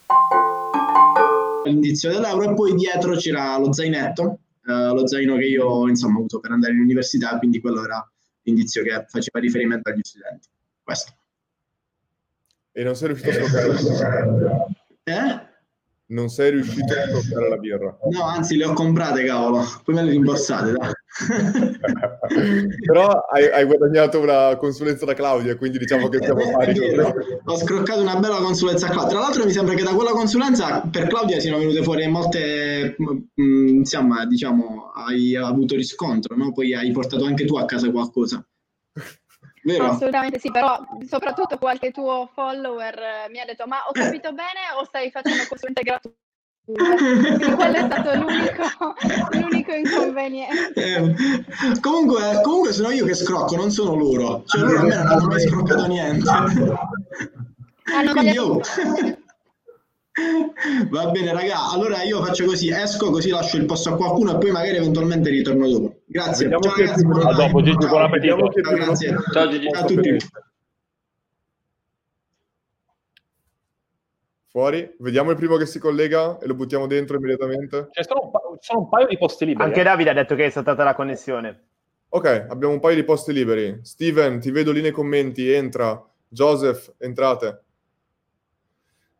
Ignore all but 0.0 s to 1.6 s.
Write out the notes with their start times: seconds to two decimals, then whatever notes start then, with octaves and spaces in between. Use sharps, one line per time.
0.10 G5 C6
0.31 F4 A4 C5 G5 C6
0.74 D4 A5 D6
0.89 A5
0.95 G5 C6
1.16 A4 C5 A5 D6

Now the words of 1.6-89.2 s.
l'indizio dell'euro, e poi dietro c'era lo zainetto eh, lo zaino che io insomma uso per andare in università, quindi quello era l'indizio che faceva riferimento agli studenti. Questo. E non sei riuscito a birra? Eh? Non sei riuscito a sbloccare la birra? No, anzi le ho comprate, cavolo, poi me le rimborsate, dai. Però hai, hai, guadagnato una consulenza da Claudia, quindi diciamo che siamo pari. Ho scroccato una bella consulenza a Claudia. Tra l'altro mi sembra che da quella consulenza per Claudia siano venute fuori molte, mh, mm, insomma, diciamo, hai avuto riscontro, no? Poi hai portato anche tu a casa qualcosa. Vero? Assolutamente sì, però soprattutto qualche tuo follower mi ha detto ma ho capito bene o stai facendo consulenza gratuita? Quello è stato l'unico, l'unico inconveniente. Eh, comunque, comunque sono io che scrocco, non sono loro. Cioè loro a me non hanno mai scroccato niente. Quindi io... Va bene, raga. Allora io faccio così: esco così lascio il posto a qualcuno e poi magari eventualmente ritorno dopo. Grazie. Ciao, ragazzi, a dopo, Gigi, buon appetito. Ciao, grazie. Ciao, Gigi. Ciao a tutti. Fuori, vediamo il primo che si collega e lo buttiamo dentro immediatamente. C'è solo un, pa- sono un paio di posti liberi. Anche eh. Davide ha detto che è saltata la connessione. Ok, abbiamo un paio di posti liberi. Steven, ti vedo lì nei commenti, entra. Joseph, entrate.